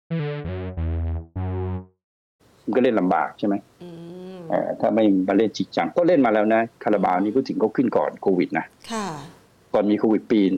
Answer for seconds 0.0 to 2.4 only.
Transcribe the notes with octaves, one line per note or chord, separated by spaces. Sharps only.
E3
D3
E2
F#2
E2
F#2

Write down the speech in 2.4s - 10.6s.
มันก็เล่นลำบากใช่ไหมอืมเออถ้าไม่มาเล่นจริงจังก็เล่นมาแล้วนะคาราบาวนี่พูดถึงเขาขึ้นก่อนโควิดนะค่ะก่อนมีโควิดปี